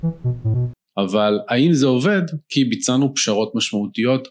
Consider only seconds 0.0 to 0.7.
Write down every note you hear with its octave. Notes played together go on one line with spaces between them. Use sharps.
E3
B2
A2
B2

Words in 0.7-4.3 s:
אבל האם זה עובד? כי ביצענו פשרות משמעותיות